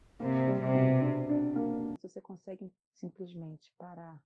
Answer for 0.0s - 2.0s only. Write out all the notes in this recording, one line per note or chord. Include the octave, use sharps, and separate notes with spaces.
C3 A#3
G3
C3
B2
D4
D4
A#3